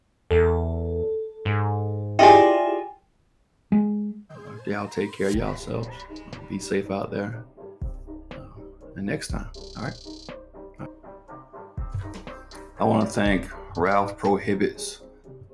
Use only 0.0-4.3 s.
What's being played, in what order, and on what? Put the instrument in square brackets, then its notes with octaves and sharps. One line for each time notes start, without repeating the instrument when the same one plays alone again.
[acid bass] E2 [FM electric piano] A4
[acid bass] G#2
[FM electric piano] E4 G4 G#4 [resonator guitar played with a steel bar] F4 D5 D#5 [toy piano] G5 G#5
[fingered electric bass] G#3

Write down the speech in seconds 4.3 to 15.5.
Y'all take care of yourselves. Be safe out there. Uh, and next time, all right. I want to thank Ralph Prohibits